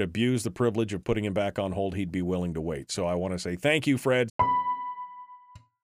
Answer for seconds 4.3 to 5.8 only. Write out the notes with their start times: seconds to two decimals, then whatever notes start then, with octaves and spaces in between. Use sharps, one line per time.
4.39 B5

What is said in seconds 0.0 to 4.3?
abuse the privilege of putting him back on hold. He'd be willing to wait. So I want to say thank you, Fred.